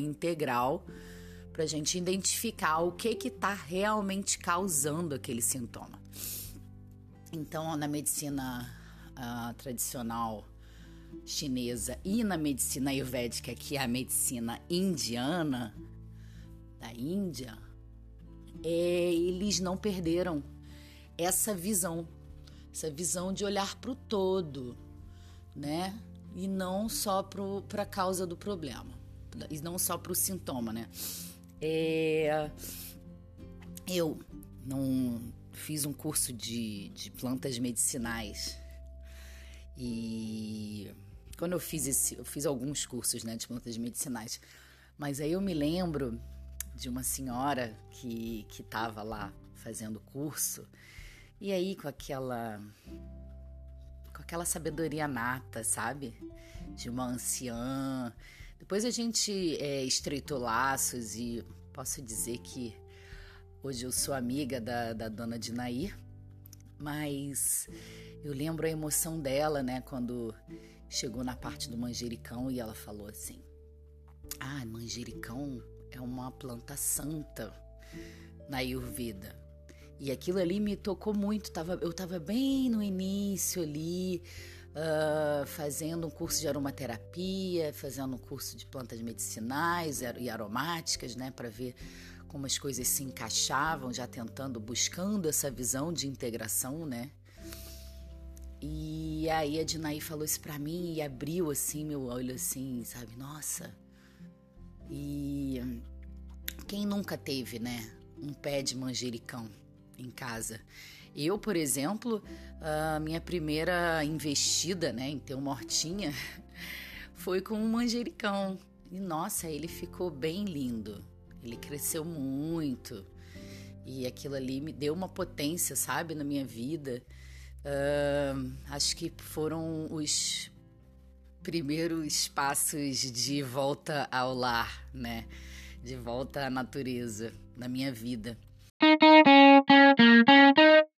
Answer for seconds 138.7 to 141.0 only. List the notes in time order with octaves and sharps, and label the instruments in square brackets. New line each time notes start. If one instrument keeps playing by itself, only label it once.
[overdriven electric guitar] D#4
D#4
C#4
C#4
A#3
C#4
D#4